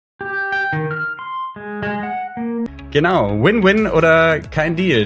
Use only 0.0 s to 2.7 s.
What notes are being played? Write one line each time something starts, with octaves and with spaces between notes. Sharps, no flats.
G4
G5
D#3
F6
C6
G#3
G#3
F#5
A#3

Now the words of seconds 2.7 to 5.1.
Genau, Win-Win oder kein Deal.